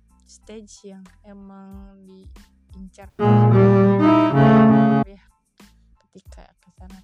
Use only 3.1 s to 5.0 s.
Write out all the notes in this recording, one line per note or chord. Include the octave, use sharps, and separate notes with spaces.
A#2 G#3
G3
D#4 E4
C#3 A3
C#3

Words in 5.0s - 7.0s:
ya ketika ke sana